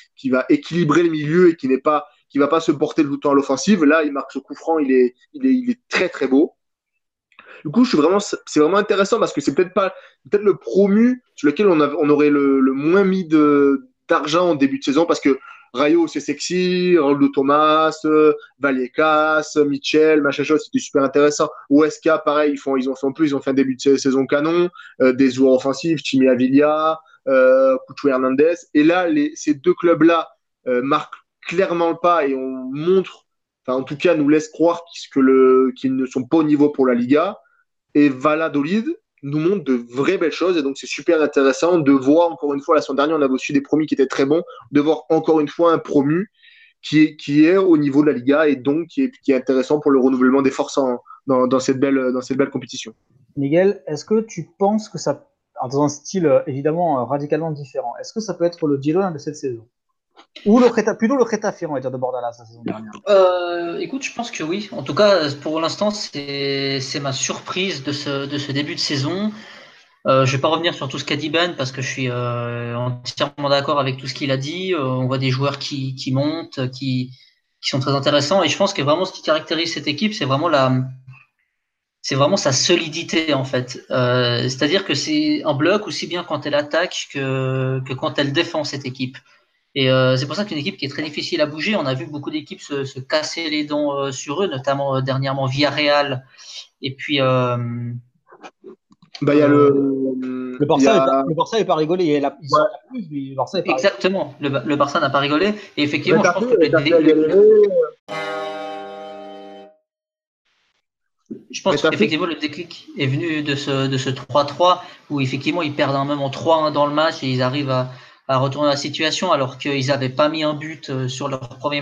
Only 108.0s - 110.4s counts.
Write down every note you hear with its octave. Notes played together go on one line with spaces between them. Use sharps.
G2 D#3